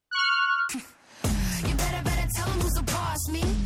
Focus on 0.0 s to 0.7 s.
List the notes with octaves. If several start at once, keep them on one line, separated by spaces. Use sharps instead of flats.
C#6 F6 F#6